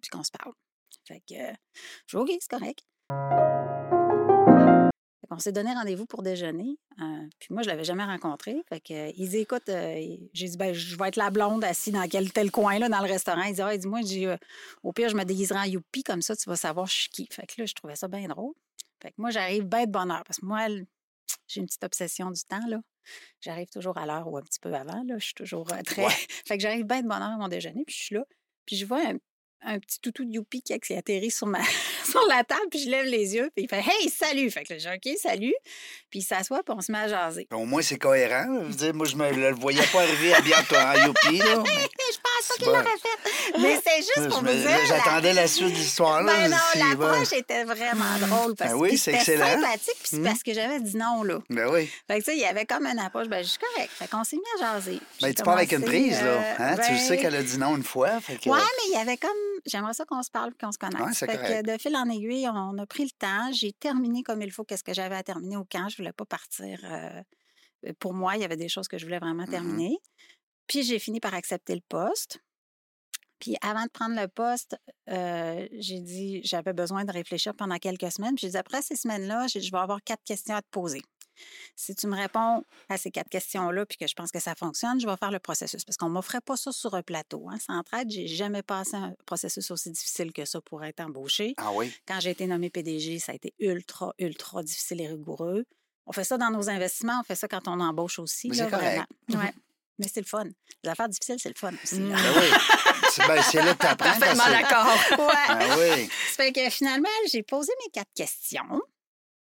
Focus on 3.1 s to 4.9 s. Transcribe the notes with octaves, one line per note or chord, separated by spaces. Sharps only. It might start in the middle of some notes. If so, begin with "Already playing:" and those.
Already playing: C#3
F5
D#5
F4 F5
G#4 G#5
G4 G5
A#2 F3 C4 D#4 F5
D#5
F4 F5